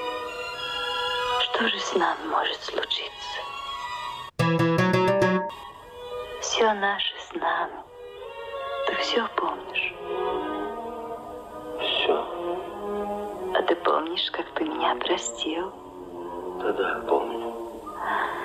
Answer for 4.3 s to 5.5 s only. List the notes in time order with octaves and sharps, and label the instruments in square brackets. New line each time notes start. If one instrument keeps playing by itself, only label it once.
[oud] E3
E3
F#3
F#3
G3
F#3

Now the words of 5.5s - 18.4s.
Все наше с нами. Ты все помнишь? Все. А ты помнишь, как ты меня простил? Да-да, помню.